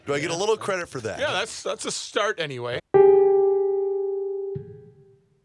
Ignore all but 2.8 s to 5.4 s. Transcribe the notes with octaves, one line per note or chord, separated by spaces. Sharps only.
G4 G#4